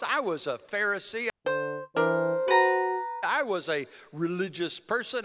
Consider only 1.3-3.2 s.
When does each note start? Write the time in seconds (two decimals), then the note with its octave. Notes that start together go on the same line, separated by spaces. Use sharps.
1.46 D3 C5
1.97 E3 D4 A#4 C5
2.48 F#4 B4 A#5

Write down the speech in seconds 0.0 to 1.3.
I was a Pharisee.